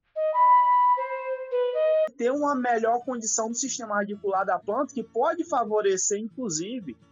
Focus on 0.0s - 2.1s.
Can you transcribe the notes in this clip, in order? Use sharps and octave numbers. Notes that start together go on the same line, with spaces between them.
D#5
B5
C5
B4
D#5